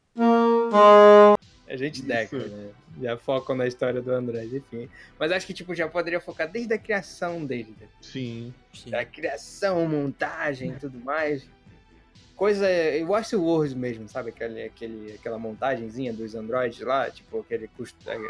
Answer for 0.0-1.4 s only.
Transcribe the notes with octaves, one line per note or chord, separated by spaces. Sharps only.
A#3
G#3